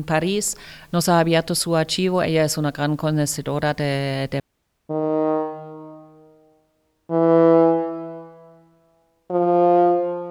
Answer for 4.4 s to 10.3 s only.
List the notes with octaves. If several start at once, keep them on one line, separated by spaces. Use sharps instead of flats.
D#3
E3
F3